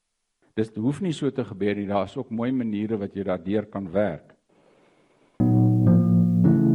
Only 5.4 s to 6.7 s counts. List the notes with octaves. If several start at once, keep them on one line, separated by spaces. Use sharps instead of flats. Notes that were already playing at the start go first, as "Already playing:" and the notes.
Already playing: A#2 F#3 B3 D#4
A2 F3 A#3
C#3 E3 A3 C#4 E4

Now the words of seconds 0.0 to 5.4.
Dis hoef nie so te gebeur nie. Daar's ook mooi maniere wat jy daardeur kan werk.